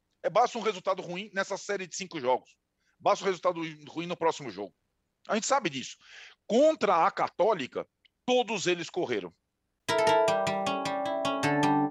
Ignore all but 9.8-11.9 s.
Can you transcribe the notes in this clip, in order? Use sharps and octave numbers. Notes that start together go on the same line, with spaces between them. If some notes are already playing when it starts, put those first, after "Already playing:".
E4 A#4
A4
E4 A#4
G3
G3
C#4
G3
E4
C#4
D3 A4
G3